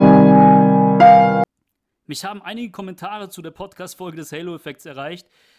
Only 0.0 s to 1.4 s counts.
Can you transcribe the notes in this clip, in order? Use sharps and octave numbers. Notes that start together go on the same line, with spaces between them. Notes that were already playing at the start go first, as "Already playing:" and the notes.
Already playing: C3 D#3 G3 G#5
F5